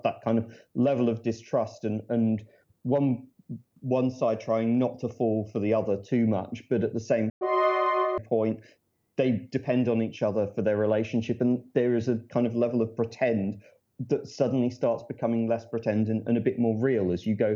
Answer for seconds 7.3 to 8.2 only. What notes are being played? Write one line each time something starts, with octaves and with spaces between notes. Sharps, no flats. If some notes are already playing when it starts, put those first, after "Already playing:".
F#4 D5 D#5 C6